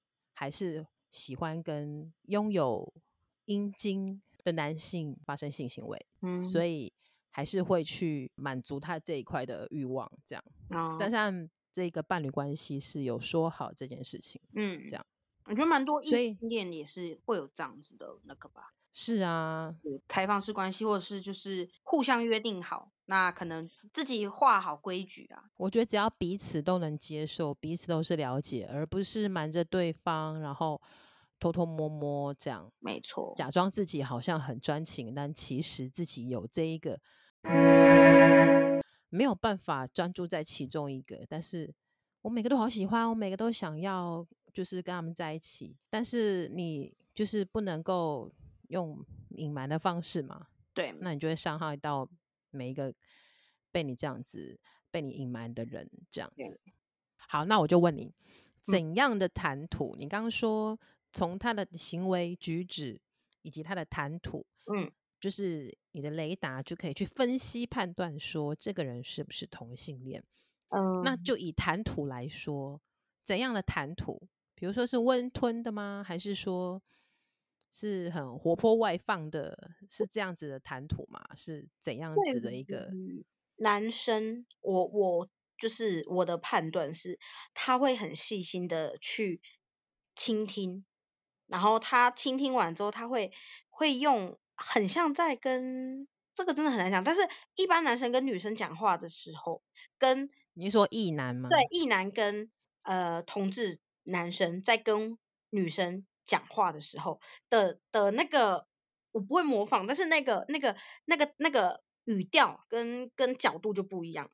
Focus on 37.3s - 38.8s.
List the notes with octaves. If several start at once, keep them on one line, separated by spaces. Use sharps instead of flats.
E3 C#4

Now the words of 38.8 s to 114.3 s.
没有办法专注在其中一个。但是我每个都好喜欢，我每个都想要，就是跟他们在一起。但是你就是不能够。用隐瞒的方式嘛，对，那你就会伤害到每一个被你这样子被你隐瞒的人，这样子。好，那我就问你，怎样的谈吐？嗯、你刚刚说从他的行为举止以及他的谈吐，嗯，就是你的雷达就可以去分析判断说这个人是不是同性恋。嗯，那就以谈吐来说，怎样的谈吐？比如说是温吞的吗？还是说？是很活泼外放的，是这样子的谈吐吗？是怎样子的一个男生？我我就是我的判断是，他会很细心的去倾听，然后他倾听完之后，他会会用很像在跟这个真的很难讲，但是一般男生跟女生讲话的时候，跟你说异男吗？对，异男跟呃同志男生在跟女生。讲话的时候的的那个，我不会模仿，但是那个那个那个那个语调跟跟角度就不一样。